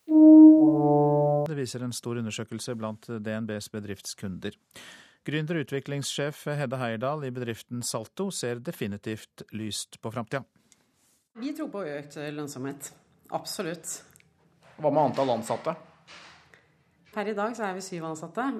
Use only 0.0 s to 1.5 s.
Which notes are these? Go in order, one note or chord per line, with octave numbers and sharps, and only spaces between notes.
D#4
D3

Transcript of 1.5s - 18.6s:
Det viser en stor undersøkelse blant DNBs bedriftskunder. Gründer- og utviklingssjef Hedde Heierdal i bedriften Salto ser definitivt lyst på framtida. Vi tror på økt lønnsomhet. Absolutt. Hva med antall ansatte? Per i dag så er vi syv ansatte,